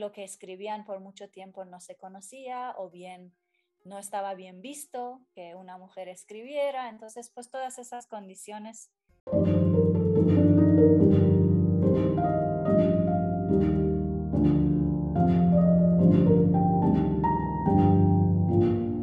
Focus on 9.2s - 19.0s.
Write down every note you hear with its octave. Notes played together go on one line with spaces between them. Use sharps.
C5
G1 F2 D#3 G3 D5
C5
A#4
A4
G1 F2 D#3 A4
D4
D#4
A#4
G1 F2 D3 G3
C2 C3 D#3 G3 C5
F5
D#5
A1 G2 F3 D#5
F5
D#2 D#3 G3
D2 D3 F3
F2 C3 F3 F5
D5
D#5
D5
A1 G2 D3 F3 C5
A#4
G5
D2 C3 D#3 G3 A5
A#5
G1 F2 D3 G3 G5
A#1 A#2 F3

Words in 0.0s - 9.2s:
lo que escribían por mucho tiempo no se conocía, o bien no estaba bien visto que una mujer escribiera. Entonces, pues todas esas condiciones